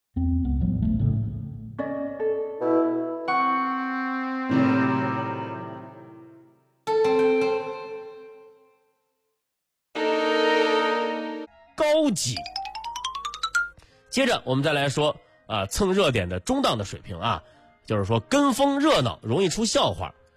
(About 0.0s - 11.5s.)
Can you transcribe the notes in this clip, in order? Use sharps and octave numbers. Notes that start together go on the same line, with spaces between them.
E2 C4
C#2 B3
A1 F3 G3
A#1 F2 A3
A2 C#3
C#4 D5 D#5
A4
B2 E4
C4 F#5 C#6
A2 C3 D#3 F#3 G3
A4
C4
G5
C4
A#3 D4 D#4 A4 A#4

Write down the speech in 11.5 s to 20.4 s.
高级。接着我们再来说啊蹭热点的中档的水平啊，就是说跟风热闹容易出笑话，